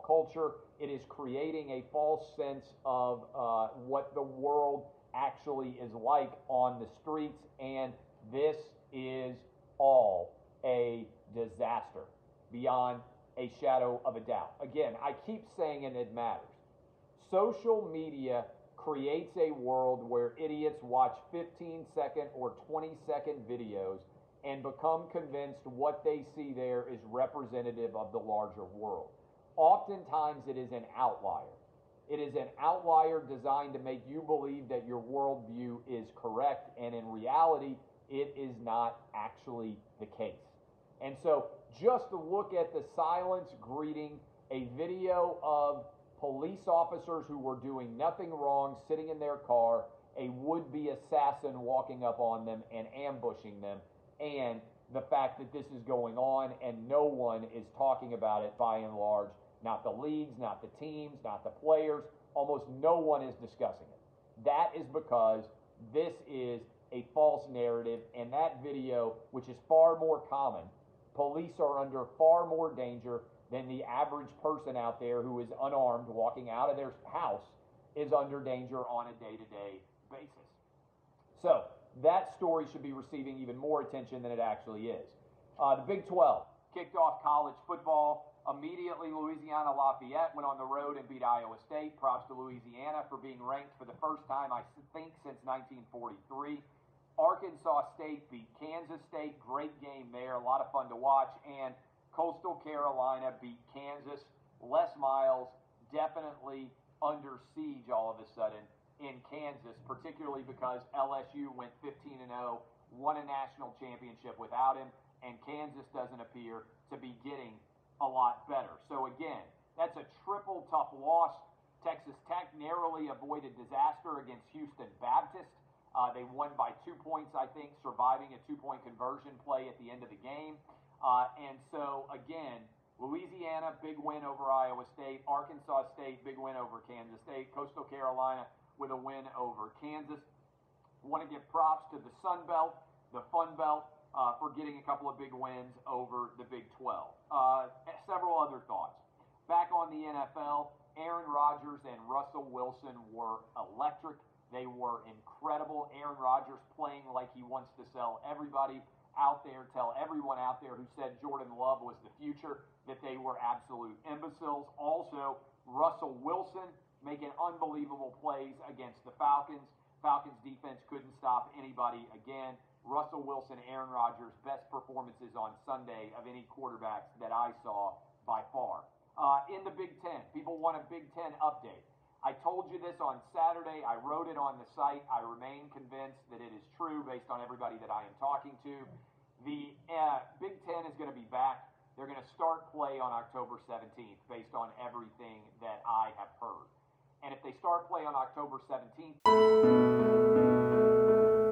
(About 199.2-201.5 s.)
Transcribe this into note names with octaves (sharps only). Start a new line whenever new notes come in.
A3 B5
B2
A3
B2
A3
A3